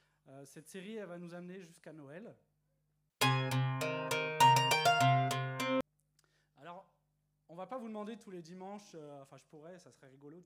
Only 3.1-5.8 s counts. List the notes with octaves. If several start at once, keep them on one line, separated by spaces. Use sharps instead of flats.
C3 G#5
C3
D#3
D#3
C3 A#5
A#5
D#3 G5
F5
C3
C3
C4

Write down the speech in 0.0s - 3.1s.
cette série, elle va nous amener jusqu'à Noël.